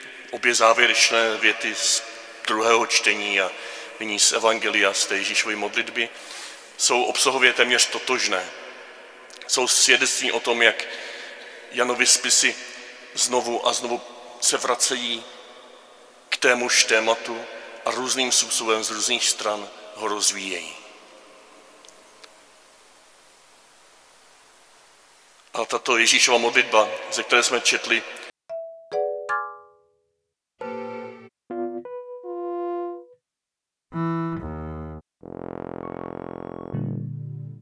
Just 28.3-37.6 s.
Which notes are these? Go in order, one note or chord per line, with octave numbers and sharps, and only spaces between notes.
E5
G#4 B4 D5 F#5
G#5 C6 D6 F6 G#6 A6
A#2 G4 A4 B4 C5 A5
B3 F4 D5
B4
F4
E3
D#2
F1
C#6
A#2 D3 G3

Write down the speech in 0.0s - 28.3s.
obě závěrečné věty z druhého čtení a nyní z Evangelia, z té Ježíšovy modlitby, jsou obsahově téměř totožné. Jsou svědectví o tom, jak Janovi spisy znovu a znovu se vracejí k témuž tématu a různým způsobem z různých stran ho rozvíjejí. A tato Ježíšova modlitba, ze které jsme četli